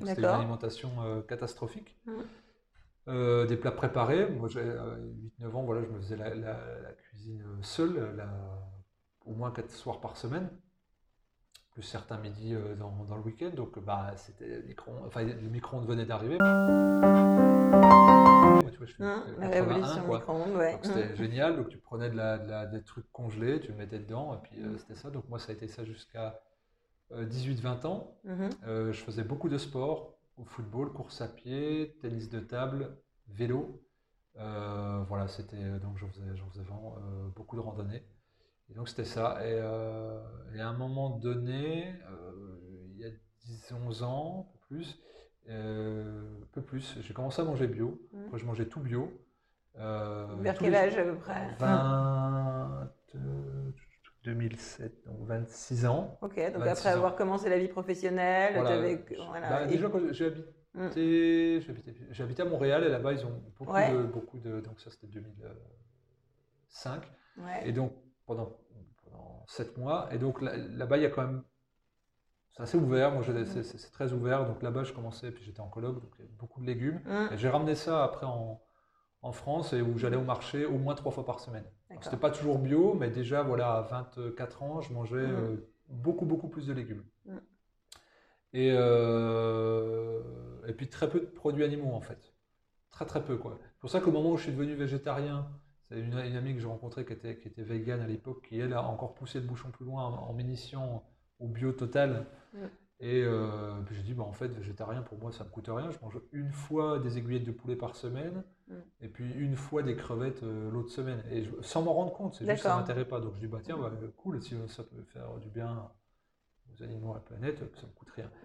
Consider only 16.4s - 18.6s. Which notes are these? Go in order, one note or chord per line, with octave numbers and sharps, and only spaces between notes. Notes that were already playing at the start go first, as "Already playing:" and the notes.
Already playing: G3 F6
D4
G3
C4
G3
A#5
C6
C4 A#5
C6
F3 C6